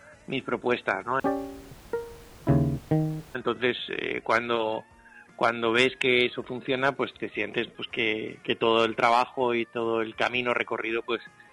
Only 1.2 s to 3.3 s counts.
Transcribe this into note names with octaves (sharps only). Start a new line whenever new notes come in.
C#4 G4 D5
A#4
D#2 C#3 E4
D#3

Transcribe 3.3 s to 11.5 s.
Entonces, eh, cuando cuando ves que eso funciona, pues te sientes pues que, que todo el trabajo y todo el camino recorrido, pues